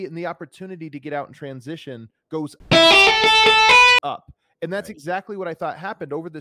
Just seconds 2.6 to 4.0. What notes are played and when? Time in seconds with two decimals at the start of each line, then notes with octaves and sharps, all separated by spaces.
2.73 E4
2.91 G4
3.07 A4
3.24 A4
3.46 A4
3.69 B4